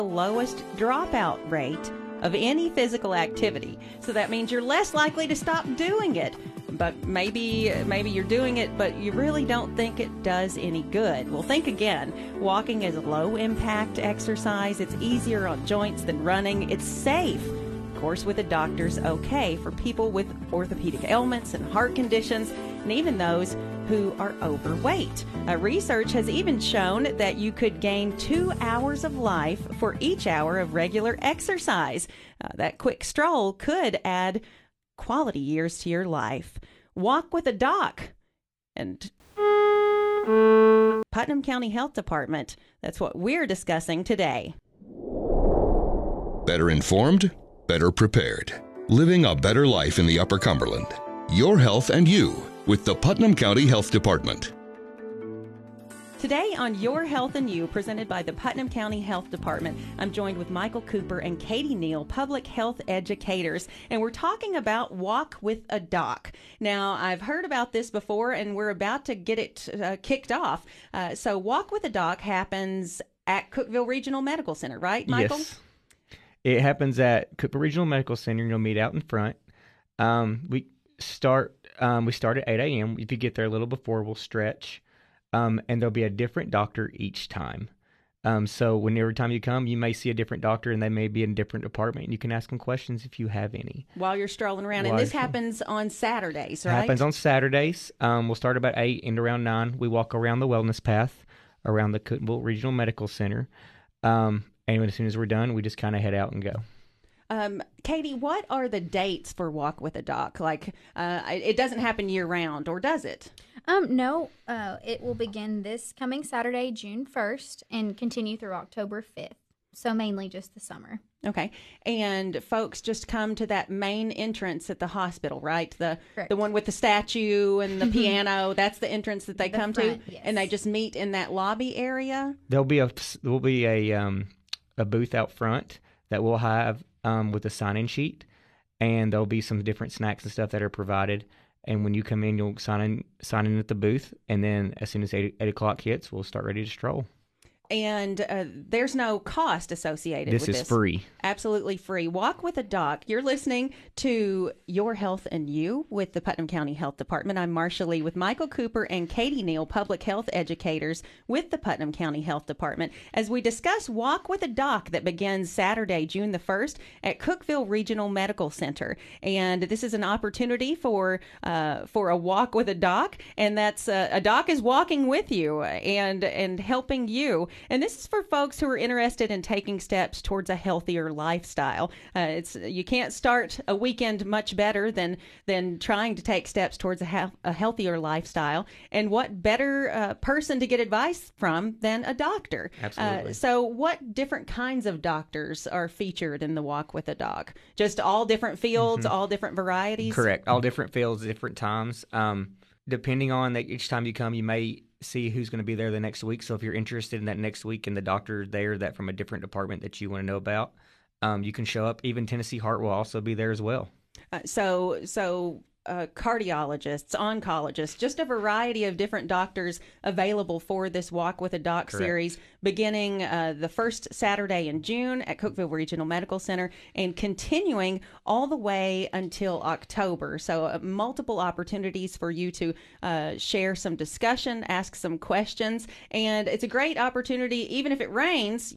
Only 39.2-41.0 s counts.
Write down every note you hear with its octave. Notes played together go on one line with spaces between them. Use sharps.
G#4
A3